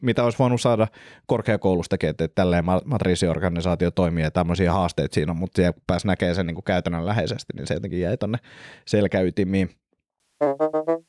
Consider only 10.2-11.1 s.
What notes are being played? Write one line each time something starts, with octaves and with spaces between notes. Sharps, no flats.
D3
C#3
D#3
D#3
E3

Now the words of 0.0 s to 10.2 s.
mitä olisi voinut saada korkeakoulustakin, että, että tälleen matriisiorganisaatio toimii ja tämmöisiä haasteita siinä on, mutta siellä kun pääsi näkemään sen niin kuin käytännön läheisesti, niin se jotenkin jäi tuonne selkäytimiin.